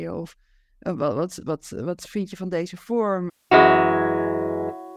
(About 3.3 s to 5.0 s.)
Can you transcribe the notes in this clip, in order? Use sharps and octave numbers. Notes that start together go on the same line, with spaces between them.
F#2 E3 G#3 F#4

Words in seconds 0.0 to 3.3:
je? Of uh, wat, wat, wat, vind je van deze vorm?